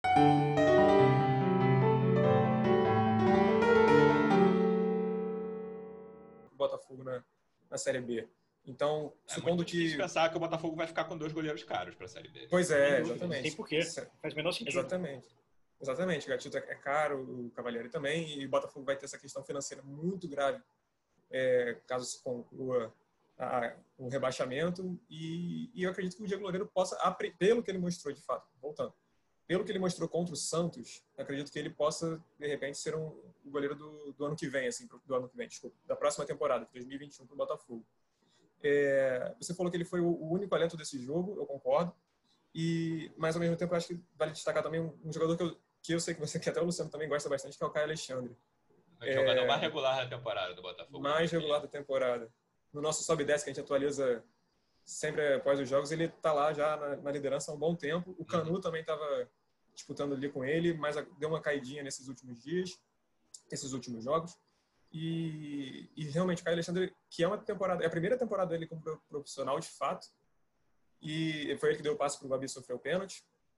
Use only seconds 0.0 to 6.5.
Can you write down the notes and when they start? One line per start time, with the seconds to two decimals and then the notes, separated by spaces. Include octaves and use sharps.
0.04 F#5
0.16 D3 G5
0.37 D3
0.57 D3 D#5
0.67 F#4
0.78 G3
0.88 G4
0.99 C3
1.20 C3
1.41 F#3
1.60 C3
1.82 A3 A4
2.02 F#3
2.16 D5
2.23 A2 C5
2.44 A3
2.64 G3 F#4
2.85 A2
3.06 A2
3.19 F#4
3.26 G3
3.34 G4
3.48 A3
3.62 A#4
3.69 A3
3.75 A4
3.88 D3 A#4
3.99 A4
4.10 A3
4.30 F#3 G4